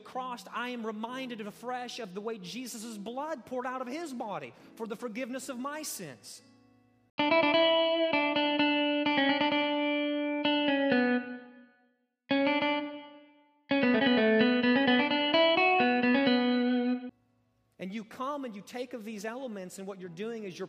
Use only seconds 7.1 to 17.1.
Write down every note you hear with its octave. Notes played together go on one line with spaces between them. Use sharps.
D4
E4
D4
E4
D4
D4
D4
D4
C#4
D4
D4
D4
D4
C#4
B3
C#4
D4
D4
C#4
B3
A3
C#4
B3
A3
B3
B3
C#4
B3
D4
D4
E4
F#4
B3
B3
C#4
B3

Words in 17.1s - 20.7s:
And you come and you take of these elements, and what you're doing is you're